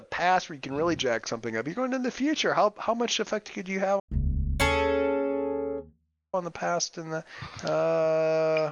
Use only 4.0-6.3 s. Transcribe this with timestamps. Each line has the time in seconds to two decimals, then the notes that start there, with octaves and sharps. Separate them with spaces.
4.11 D#1 C#2
4.60 D#2 C#4 G#4 A4